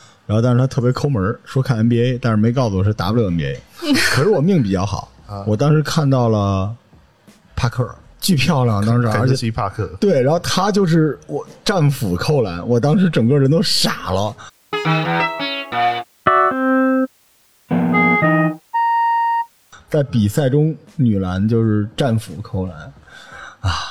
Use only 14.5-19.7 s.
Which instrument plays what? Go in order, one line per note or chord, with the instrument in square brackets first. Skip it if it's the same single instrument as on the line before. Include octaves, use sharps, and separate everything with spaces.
[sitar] G#4
D#3
E2
E5
C#4
A#2
[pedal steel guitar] F#4 D5 E5
C4
[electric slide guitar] F3 A#3 B3
[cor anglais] G#4
[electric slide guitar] E3 D#4 [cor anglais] D#5
[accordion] A#5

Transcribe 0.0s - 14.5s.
然后但是他特别抠门，说看 NBA，但是没告诉我是 WNBA。可是我命比较好，我当时看到了帕克，巨漂亮，当时而且基帕克，对，然后他就是我战斧扣篮，我当时整个人都傻了，